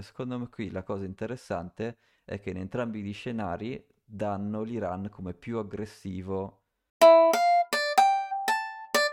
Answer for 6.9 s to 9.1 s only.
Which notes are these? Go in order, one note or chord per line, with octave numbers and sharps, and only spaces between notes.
E4
F5
D5
G5
A5
D5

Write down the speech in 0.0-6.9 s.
Secondo me qui la cosa interessante è che in entrambi gli scenari danno l'Iran come più aggressivo,